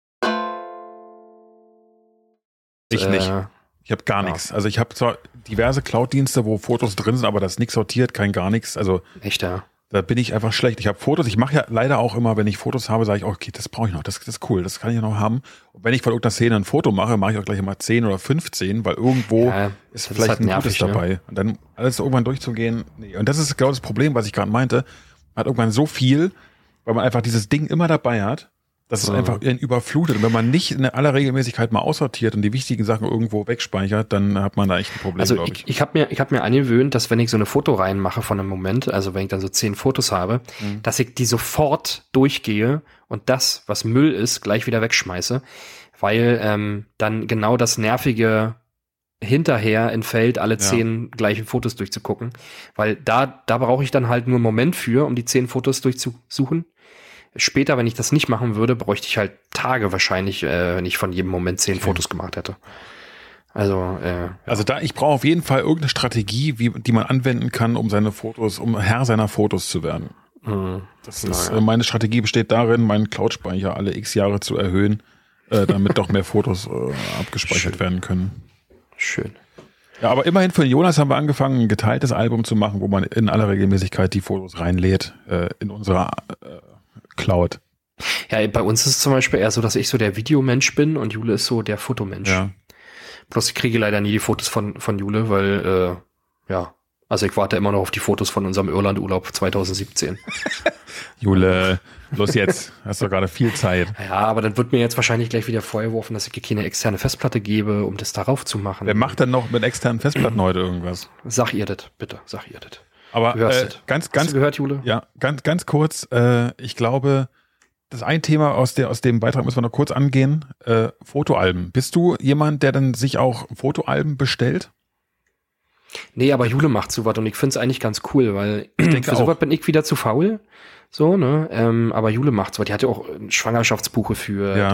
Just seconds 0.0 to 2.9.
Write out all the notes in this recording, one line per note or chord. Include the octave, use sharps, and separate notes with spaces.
A3 D#4 F4 B4 C5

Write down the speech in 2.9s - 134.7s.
Ich äh, nicht. Ich habe gar ja. nichts. Also ich habe zwar diverse Cloud-Dienste, wo Fotos drin sind, aber das ist nichts sortiert, kein gar nichts. Also echt ja. Da bin ich einfach schlecht. Ich habe Fotos. Ich mache ja leider auch immer, wenn ich Fotos habe, sage ich, okay, das brauche ich noch. Das, das ist cool. Das kann ich noch haben. Und wenn ich von irgendeiner Szene ein Foto mache, mache ich auch gleich immer 10 oder 15, weil irgendwo ja, ist vielleicht halt ein nervig, gutes dabei. Ne? Und dann alles irgendwann durchzugehen. Nee. Und das ist genau das Problem, was ich gerade meinte hat irgendwann so viel, weil man einfach dieses Ding immer dabei hat, dass es einfach ihn überflutet. Und wenn man nicht in aller Regelmäßigkeit mal aussortiert und die wichtigen Sachen irgendwo wegspeichert, dann hat man da echt ein Problem, also ich. Ich, ich habe mir, ich hab mir angewöhnt, dass wenn ich so eine Fotoreihe mache von einem Moment, also wenn ich dann so zehn Fotos habe, mhm. dass ich die sofort durchgehe und das, was Müll ist, gleich wieder wegschmeiße, weil ähm, dann genau das nervige hinterher entfällt, alle ja. zehn gleichen Fotos durchzugucken. Weil da, da brauche ich dann halt nur einen Moment für, um die zehn Fotos durchzusuchen. Später, wenn ich das nicht machen würde, bräuchte ich halt Tage wahrscheinlich, äh, wenn ich von jedem Moment zehn okay. Fotos gemacht hätte. Also, äh, ja. also da, ich brauche auf jeden Fall irgendeine Strategie, wie, die man anwenden kann, um seine Fotos, um Herr seiner Fotos zu werden. Mhm. Das ist, naja. Äh, meine Strategie besteht darin, meinen Cloud-Speicher alle x Jahre zu erhöhen, äh, damit doch mehr Fotos äh, abgespeichert Schön. werden können. Schön. Ja, aber immerhin für Jonas haben wir angefangen, ein geteiltes Album zu machen, wo man in aller Regelmäßigkeit die Fotos reinlädt äh, in unserer äh, Cloud. Ja, bei uns ist es zum Beispiel eher so, dass ich so der Videomensch bin und Jule ist so der Fotomensch. Ja. Bloß ich kriege leider nie die Fotos von, von Jule, weil, äh, ja, also ich warte immer noch auf die Fotos von unserem Irland-Urlaub 2017. Jule, los jetzt, hast du gerade viel Zeit. Ja, aber dann wird mir jetzt wahrscheinlich gleich wieder vorgeworfen, dass ich keine externe Festplatte gebe, um das darauf zu machen. Wer macht denn noch mit externen Festplatten heute irgendwas? Sag ihr das, bitte, sag ihr das. Aber äh, ganz, ganz, Hast du gehört, Jule? Ja, ganz, ganz kurz. Äh, ich glaube, das ein Thema aus der aus dem Beitrag müssen wir noch kurz angehen. Äh, Fotoalben. Bist du jemand, der dann sich auch Fotoalben bestellt? Nee, aber Jule macht sowas und ich finde es eigentlich ganz cool, weil ich denke, für sowas bin ich wieder zu faul. So, ne? Ähm, aber Jule macht sowas. Die hat ja auch ein Schwangerschaftsbuch geführt ja.